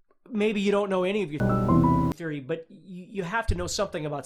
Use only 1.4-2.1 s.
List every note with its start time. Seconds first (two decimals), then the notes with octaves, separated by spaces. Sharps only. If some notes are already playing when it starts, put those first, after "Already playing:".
Already playing: B1 B2 G3 F#6
1.49 E6
1.68 E2 C3 E3 C6
1.83 B5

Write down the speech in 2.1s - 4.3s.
theory but you, you have to know something about